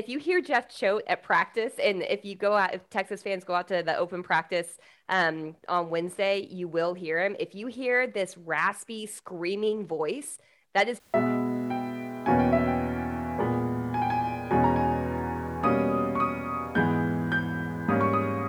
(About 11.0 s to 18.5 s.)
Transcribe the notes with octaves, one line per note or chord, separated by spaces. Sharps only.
B2 G#3 B3 E5
G5
E2 B2 A#3 C#4 G#5
G5
E5
G5
A#2 G#3 B3
G#5
G5
G#5
E2 B2 G#3 C#4 G#5
A#5
G#5
B2 G3 A#3 C#4 D#6
C#6
D#6
G#2 E3 G#3 B3 G6
G6
G#2 G3 A#3 C#4 D#6
C#6
D#6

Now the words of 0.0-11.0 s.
if you hear Jeff Choate at practice, and if you go out, if Texas fans go out to the open practice um, on Wednesday, you will hear him. If you hear this raspy, screaming voice, that is